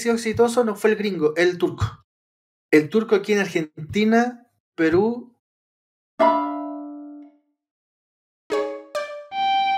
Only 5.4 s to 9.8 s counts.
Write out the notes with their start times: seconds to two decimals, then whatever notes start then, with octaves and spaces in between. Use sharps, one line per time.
6.19 D4 E5 F5 B5
8.50 D#4 G#4 C#5
8.95 D5 G6
9.33 G5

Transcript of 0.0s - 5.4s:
sido exitoso no fue el gringo, el turco. El turco aquí en Argentina, Perú